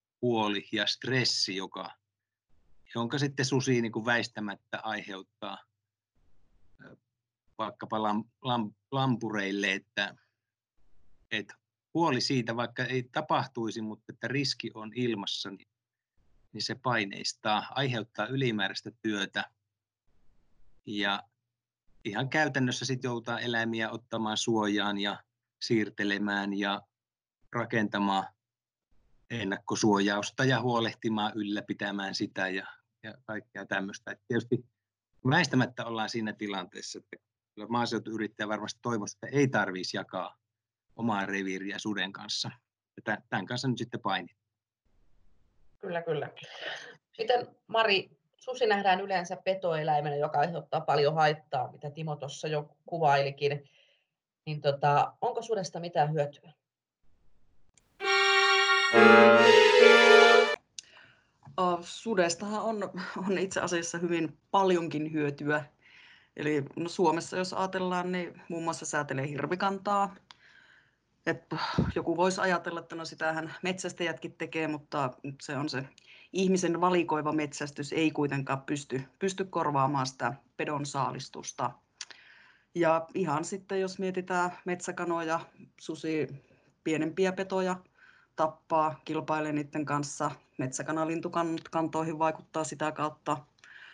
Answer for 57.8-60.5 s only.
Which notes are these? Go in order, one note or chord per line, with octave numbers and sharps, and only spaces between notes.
G4 C#6 F6 A#6
A#2 A3 G#4
G#4 A4 B4 A#5
A#3 D5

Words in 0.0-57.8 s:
huoli ja stressi, joka, jonka sitten susi niin kuin väistämättä aiheuttaa vaikkapa lam, lam, lampureille, että, että huoli siitä, vaikka ei tapahtuisi, mutta että riski on ilmassa, niin, niin se paineistaa, aiheuttaa ylimääräistä työtä. Ja ihan käytännössä sitten joutaa eläimiä ottamaan suojaan ja siirtelemään ja rakentamaan ennakkosuojausta ja huolehtimaan, ylläpitämään sitä ja, ja kaikkea tämmöistä. Et tietysti väistämättä ollaan siinä tilanteessa, että kyllä maaseutuyrittäjä varmasti toivoisi, että ei tarvitsisi jakaa omaa reviiriä suden kanssa. Ja tämän kanssa nyt sitten paini. Kyllä, kyllä. Miten Mari, susi nähdään yleensä petoeläimenä, joka aiheuttaa paljon haittaa, mitä Timo tuossa jo kuvailikin. Niin tota, onko sudesta mitään hyötyä?